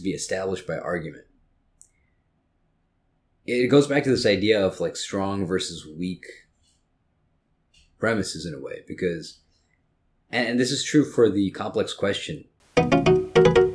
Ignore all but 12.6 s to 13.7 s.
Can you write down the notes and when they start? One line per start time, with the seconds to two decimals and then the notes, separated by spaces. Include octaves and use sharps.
12.77 B3 D#4
12.92 C#4 F4
13.06 D#4 F#4
13.36 F#4 A#4
13.45 G#4 B4
13.56 F#4 A#4